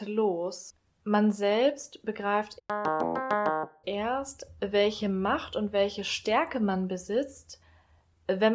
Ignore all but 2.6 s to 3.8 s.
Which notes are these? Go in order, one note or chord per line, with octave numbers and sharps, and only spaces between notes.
G#3
D#3
E2
C4
G#3
D#3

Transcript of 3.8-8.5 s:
erst, welche Macht und welche Stärke man besitzt, wenn